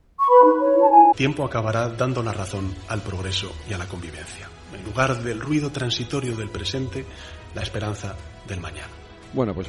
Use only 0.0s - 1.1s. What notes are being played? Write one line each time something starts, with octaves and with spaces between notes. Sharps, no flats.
C#6
B4 B5
D#4
C#5
E4
A5
E4 G#5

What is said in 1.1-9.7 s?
tiempo acabará dando la razón al progreso y a la convivencia. En lugar del ruido transitorio del presente, la esperanza del mañana. Bueno, pues